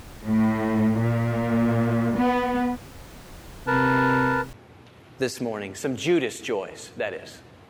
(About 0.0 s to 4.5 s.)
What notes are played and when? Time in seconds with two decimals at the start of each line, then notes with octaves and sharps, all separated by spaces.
0.23 A2
1.02 A#2
2.15 B3
3.67 C3 A#4 B4 A5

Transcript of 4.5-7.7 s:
this morning, some Judas joys, that is.